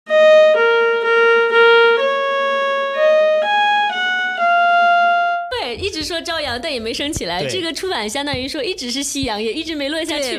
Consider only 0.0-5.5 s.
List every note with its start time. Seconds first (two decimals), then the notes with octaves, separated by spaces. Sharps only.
0.08 D#5
0.56 A#4
1.04 A#4
1.52 A#4
2.00 C#5
2.96 D#5
3.44 G#5
3.92 F#5
4.40 F5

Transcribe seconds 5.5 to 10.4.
对，一直说朝阳，但也没升起来。这个出版相当于说一直是夕阳，也一直没落下去。